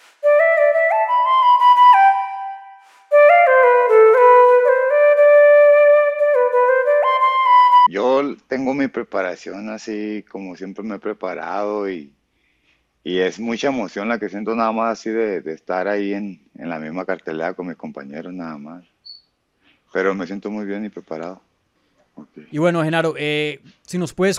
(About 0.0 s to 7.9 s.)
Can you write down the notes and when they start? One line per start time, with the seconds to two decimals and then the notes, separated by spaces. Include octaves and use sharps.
0.23 D5
0.40 E5
0.58 D5
0.74 E5
0.91 A5
1.08 B5
1.26 C6
1.42 B5
1.59 B5
1.76 B5
1.94 G5
3.12 D5
3.29 F5
3.47 C5
3.64 B4
3.89 A4
4.14 C5
4.18 B4
4.65 D5
4.68 C5
4.90 D5
5.17 D5
6.19 D5
6.35 B4
6.52 B4
6.69 C5
6.86 D5
7.03 C6
7.21 C6
7.46 B5
7.72 B5